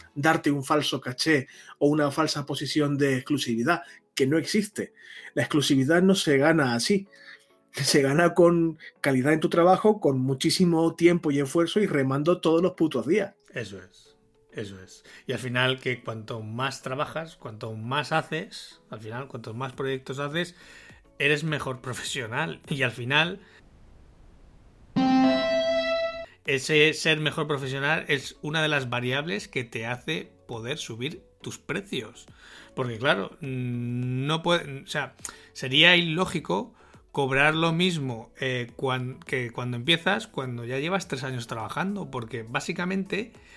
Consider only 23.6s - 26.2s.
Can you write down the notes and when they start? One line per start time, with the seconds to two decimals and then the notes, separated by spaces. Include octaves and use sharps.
24.97 C4
25.24 E5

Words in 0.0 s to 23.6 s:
darte un falso caché o una falsa posición de exclusividad, que no existe. La exclusividad no se gana así se gana con calidad en tu trabajo, con muchísimo tiempo y esfuerzo y remando todos los putos días. Eso es. Eso es. Y al final que cuanto más trabajas, cuanto más haces, al final cuanto más proyectos haces, eres mejor profesional. Y al final